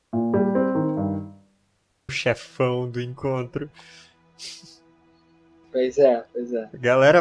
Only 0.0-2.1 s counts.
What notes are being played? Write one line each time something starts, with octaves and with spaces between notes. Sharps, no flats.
A#2
G3
C4
D#3
G2